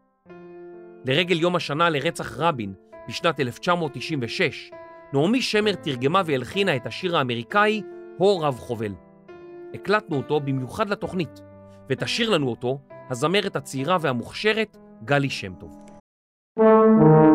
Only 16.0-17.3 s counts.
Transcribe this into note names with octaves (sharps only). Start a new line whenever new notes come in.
A3
D#3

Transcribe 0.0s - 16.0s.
לרגל יום השנה לרצח רבין בשנת 1996, נעמי שמר תרגמה והלחינה את השיר האמריקאי "הו רב חובל". הקלטנו אותו במיוחד לתוכנית, ותשאיר לנו אותו הזמרת הצעירה והמוכשרת גלי שם טוב.